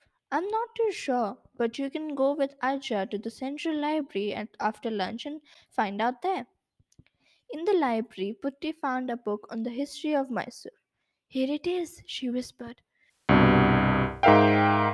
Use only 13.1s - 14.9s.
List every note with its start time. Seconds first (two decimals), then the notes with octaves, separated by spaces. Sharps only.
13.29 C2 G2 B2
14.23 G#2 D#4 A#4 E5 F5 G5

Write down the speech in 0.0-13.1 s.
I'm not too sure, but you can go with Aja to the central library at, after lunch and find out there. In the library, Putti found a book on the history of Mysore. Here it is, she whispered.